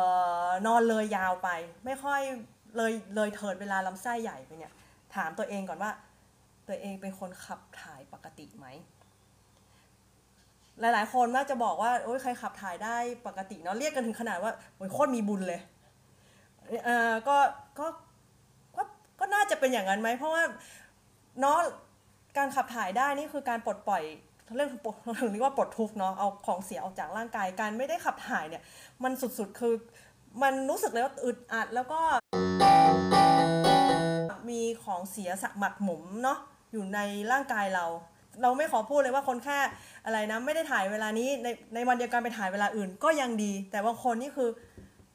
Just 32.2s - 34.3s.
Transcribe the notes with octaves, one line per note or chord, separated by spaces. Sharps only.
F#2
E3 G3 C#4 G4
F#2
E3 G3 C#4 G4
E3
G3 C#4 F#4 C#5
E3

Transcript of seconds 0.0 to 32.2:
อนอนเลยยาวไปไม่ค่อยเลยเลยเถิดเวลาลำไส้ใหญ่ไปเนี่ยถามตัวเองก่อนว่าตัวเองเป็นคนขับถ่ายปกติไหมหลายๆ คนน่าจะบอกว่าโอ้ยใครขับถ่ายได้ปกติเนาะเรียกกันถึงขนาดว่าโอ้ยโคตรมีบุญเลยเอ่อก็ก็ก็ก็น่าจะเป็นอย่างนั้นไหมเพราะว่าเนาะการขับถ่ายได้นี่คือการปลดปล่อยเรื่องถึงเรียกว่าปลดทุกเนาะเอาของเสียออกจากร่างกายการไม่ได้ขับถ่ายเนี่ยมันสุดๆคือมันรู้สึกเลยว่าอึดอัดแล้วก็